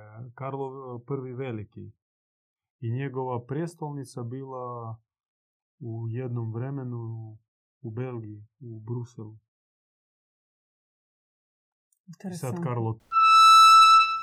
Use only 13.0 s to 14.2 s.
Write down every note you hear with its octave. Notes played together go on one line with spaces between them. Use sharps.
E6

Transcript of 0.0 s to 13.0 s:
Karlo prvi veliki? I njegova prijestolnica bila u jednom vremenu u Belgiji, u Bruselu. Sad. Karlo